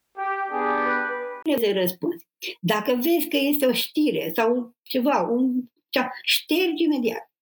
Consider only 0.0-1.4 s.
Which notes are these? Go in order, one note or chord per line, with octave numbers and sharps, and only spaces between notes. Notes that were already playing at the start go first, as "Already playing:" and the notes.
G4
B3 D4 G4 G#4
B4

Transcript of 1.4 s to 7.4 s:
să răspunzi. Dacă vezi că este o știre sau ceva, un, cea, ștergi imediat.